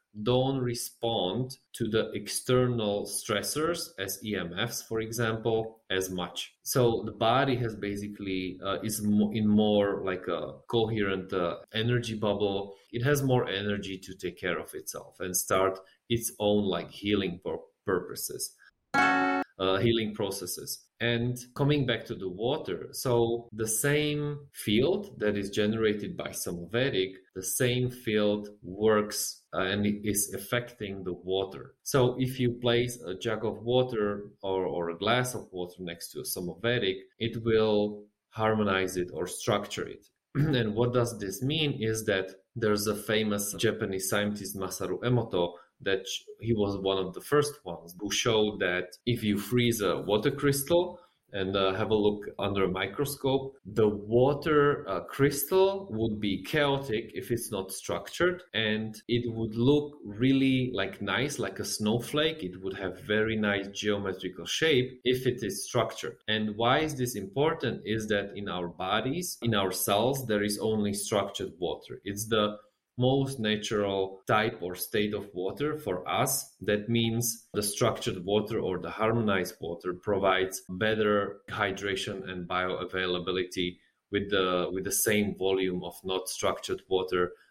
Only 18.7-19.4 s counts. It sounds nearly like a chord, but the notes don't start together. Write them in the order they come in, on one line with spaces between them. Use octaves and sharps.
C#4 F#4 A4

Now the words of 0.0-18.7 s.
don't respond to the external stressors as EMFs, for example, as much. So the body has basically uh, is in more like a coherent uh, energy bubble. It has more energy to take care of itself and start its own like healing pur- purposes,